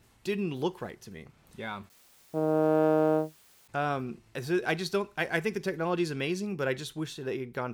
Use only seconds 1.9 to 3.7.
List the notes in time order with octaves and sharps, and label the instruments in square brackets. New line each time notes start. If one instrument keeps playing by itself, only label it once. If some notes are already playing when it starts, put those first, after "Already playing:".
[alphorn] D#3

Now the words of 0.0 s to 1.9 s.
didn't look right to me. yeah.